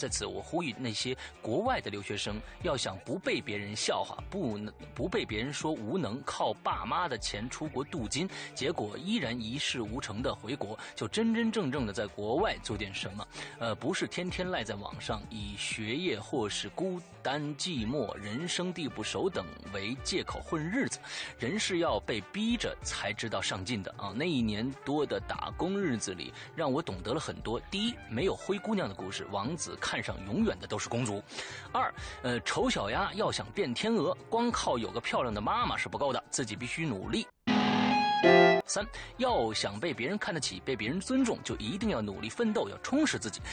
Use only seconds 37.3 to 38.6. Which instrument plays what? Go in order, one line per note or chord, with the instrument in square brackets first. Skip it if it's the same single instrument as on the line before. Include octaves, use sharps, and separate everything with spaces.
[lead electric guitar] G#3 B3
G#5
[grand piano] F3 F4 G4 [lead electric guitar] E5